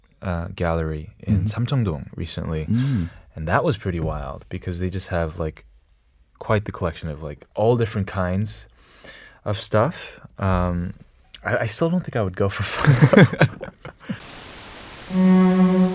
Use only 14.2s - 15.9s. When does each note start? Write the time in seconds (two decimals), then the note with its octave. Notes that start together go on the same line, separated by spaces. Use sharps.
15.11 F#3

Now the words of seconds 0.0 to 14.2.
uh, gallery in Mhm. Samcheongdong recently, Mm. and that was pretty wild because they just have like quite the collection of like all different kinds of stuff. Um, I, I still don't think I would go for fun.